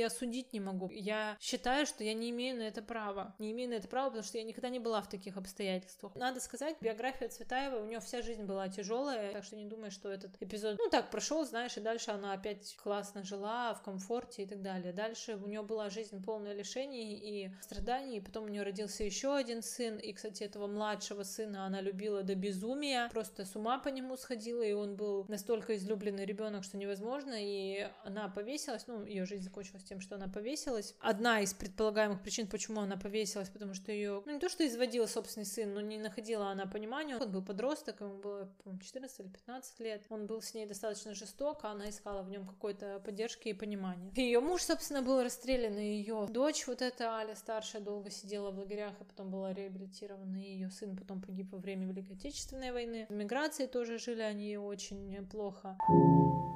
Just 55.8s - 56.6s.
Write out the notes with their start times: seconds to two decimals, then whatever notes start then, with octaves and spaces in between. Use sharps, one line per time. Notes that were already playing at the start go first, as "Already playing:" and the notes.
Already playing: A5
55.88 E2 C#3 F3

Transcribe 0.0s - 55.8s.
и осудить не могу. Я считаю, что я не имею на это права. Не имею на это права, потому что я никогда не была в таких обстоятельствах. Надо сказать, биография Цветаева, у нее вся жизнь была тяжелая, так что не думаю, что этот эпизод, ну так, прошел, знаешь, и дальше она опять классно жила, в комфорте и так далее. Дальше у нее была жизнь полная лишений и страданий, и потом у нее родился еще один сын, и, кстати, этого младшего сына она любила до безумия, просто с ума по нему сходила, и он был настолько излюбленный ребенок, что невозможно, и она повесилась, ну, ее жизнь закончилась тем, что она повесилась. Одна из предполагаемых причин, почему она повесилась, потому что ее, ну, не то, что изводил собственный сын, но не находила она понимания. Он был подросток, ему было, по 14 или 15 лет. Он был с ней достаточно жесток, а она искала в нем какой-то поддержки и понимания. Ее муж, собственно, был расстрелян, и ее дочь, вот эта Аля старшая, долго сидела в лагерях, и потом была реабилитирована, и ее сын потом погиб во время Великой Отечественной войны. В миграции тоже жили они очень плохо.